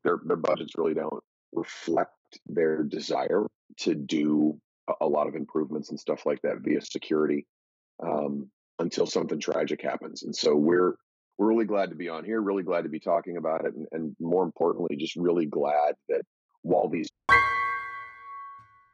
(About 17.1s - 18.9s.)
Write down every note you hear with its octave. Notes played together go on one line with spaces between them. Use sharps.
C#6 G6 B6 C7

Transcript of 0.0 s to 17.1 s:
their their budgets really don't reflect their desire to do a, lot of improvements and stuff like that via security um, until something tragic happens. And so we're we're really glad to be on here, really glad to be talking about it. And, and more importantly, just really glad that while these